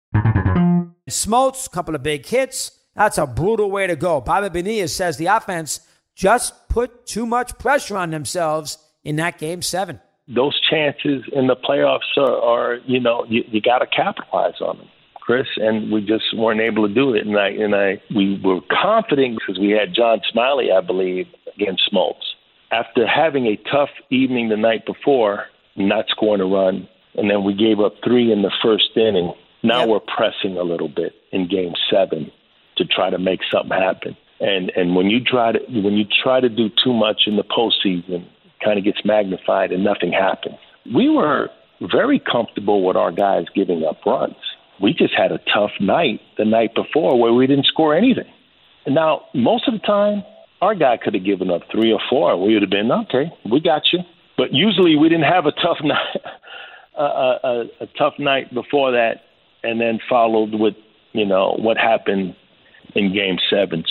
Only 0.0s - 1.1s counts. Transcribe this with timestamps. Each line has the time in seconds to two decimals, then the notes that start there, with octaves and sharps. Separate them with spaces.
0.14 G#2
0.25 A2
0.35 F#2
0.45 F#2
0.55 F3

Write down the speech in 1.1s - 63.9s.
Smoltz, a couple of big hits. That's a brutal way to go. Bobby Bonilla says the offense just put too much pressure on themselves in that game seven. Those chances in the playoffs are, are you know, you, you got to capitalize on them. Chris, and we just weren't able to do it. And I and I we were confident because we had John Smiley, I believe, against Smoltz. After having a tough evening the night before, not scoring a run, and then we gave up three in the first inning. Now yep. we're pressing a little bit in Game Seven to try to make something happen. And and when you try to when you try to do too much in the postseason, kind of gets magnified and nothing happens. We were very comfortable with our guys giving up runs. We just had a tough night the night before where we didn't score anything. And now most of the time, our guy could have given up three or four. We would have been okay. We got you. But usually we didn't have a tough night, a, a, a tough night before that, and then followed with you know what happened in Game Seven.